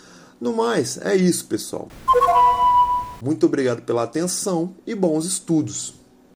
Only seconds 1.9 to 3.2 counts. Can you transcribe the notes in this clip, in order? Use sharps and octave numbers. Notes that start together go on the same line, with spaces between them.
C6
B4
C#6
F5
B5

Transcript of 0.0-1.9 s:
No mais, é isso, pessoal.